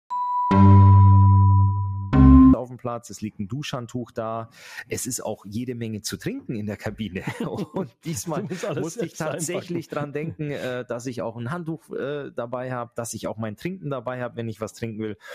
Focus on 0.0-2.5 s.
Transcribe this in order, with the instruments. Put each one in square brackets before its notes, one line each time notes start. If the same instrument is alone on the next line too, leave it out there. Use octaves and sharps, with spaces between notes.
[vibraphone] B5
[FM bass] G2
[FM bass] C#2 [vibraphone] C4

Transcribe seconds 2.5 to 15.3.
auf dem Platz, es liegt ein Duschhandtuch da, es ist auch jede Menge zu trinken in der Kabine und diesmal musste ich tatsächlich dran denken, äh, dass ich auch ein Handtuch äh, dabei habe, dass ich auch mein Trinken dabei habe, wenn ich was trinken will